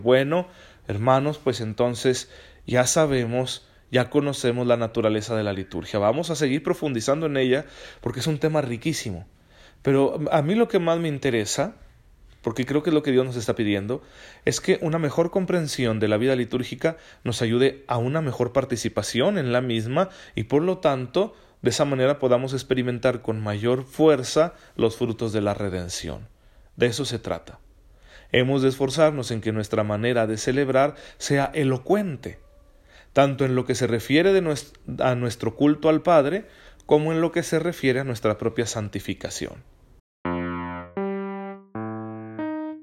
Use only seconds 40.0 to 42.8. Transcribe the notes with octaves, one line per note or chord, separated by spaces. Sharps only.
F2
G3
A2
D#4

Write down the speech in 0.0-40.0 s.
Bueno, hermanos, pues entonces ya sabemos, ya conocemos la naturaleza de la liturgia. Vamos a seguir profundizando en ella porque es un tema riquísimo. Pero a mí lo que más me interesa porque creo que es lo que Dios nos está pidiendo, es que una mejor comprensión de la vida litúrgica nos ayude a una mejor participación en la misma y por lo tanto de esa manera podamos experimentar con mayor fuerza los frutos de la redención. De eso se trata. Hemos de esforzarnos en que nuestra manera de celebrar sea elocuente, tanto en lo que se refiere a nuestro culto al Padre, como en lo que se refiere a nuestra propia santificación.